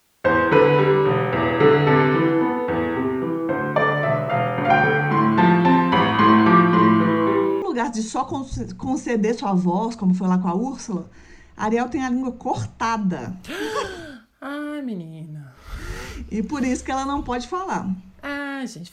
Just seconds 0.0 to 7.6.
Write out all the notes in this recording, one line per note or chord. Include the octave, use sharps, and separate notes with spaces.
E2 C5
D3 B4
G3
E1
E2
D3
C3 A4
E3
B3
E2
C3
E3
D2 C5
D3 D5
E1 E5
E1 F5
D2
F5
G5
D3
A2 C6
F3 A5
C4 A5
A1 B5
A2 C6
F3 D6
A2 C6
E3
G3